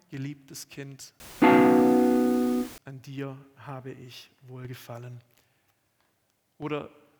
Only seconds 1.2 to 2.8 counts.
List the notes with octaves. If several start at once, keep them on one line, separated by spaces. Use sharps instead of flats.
B3 C#4 D#4 F#4 F5 A5